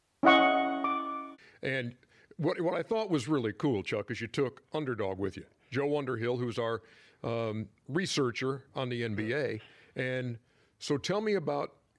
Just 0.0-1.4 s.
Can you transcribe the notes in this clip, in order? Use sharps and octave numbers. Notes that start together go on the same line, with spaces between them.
C#4 E4 D#5 F#5 C#6
D6